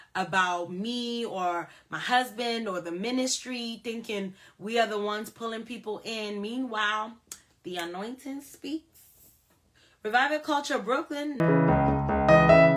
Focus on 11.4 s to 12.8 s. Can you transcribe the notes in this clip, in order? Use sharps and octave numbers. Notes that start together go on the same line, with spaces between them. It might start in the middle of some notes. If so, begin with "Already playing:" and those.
Already playing: E3 D#5
C#3
C#2
C#2
C#2
E3 D#5
C#3 E5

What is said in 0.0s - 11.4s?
about me or my husband or the ministry, thinking we are the ones pulling people in. Meanwhile, the anointing speaks. Revival Culture Brooklyn,